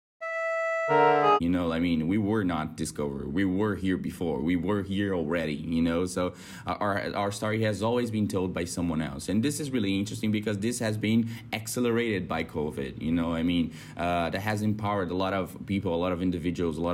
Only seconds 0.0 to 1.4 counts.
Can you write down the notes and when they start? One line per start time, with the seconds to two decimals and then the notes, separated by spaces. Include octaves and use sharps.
0.21 E5
0.89 D3 A#4
1.23 G#4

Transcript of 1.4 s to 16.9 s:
You know, I mean, we were not discovered. We were here before. We were here already, you know, so uh, our, our story has always been told by someone else. And this is really interesting because this has been accelerated by COVID, you know, I mean, uh, that has empowered a lot of people, a lot of individuals, a lot